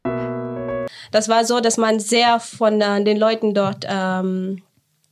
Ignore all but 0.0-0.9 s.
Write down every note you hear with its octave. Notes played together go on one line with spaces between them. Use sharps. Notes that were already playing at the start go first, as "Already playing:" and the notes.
B2 A#3 E5
C#5
C#5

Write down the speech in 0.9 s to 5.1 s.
Das war so, dass man sehr von äh, den Leuten dort ähm,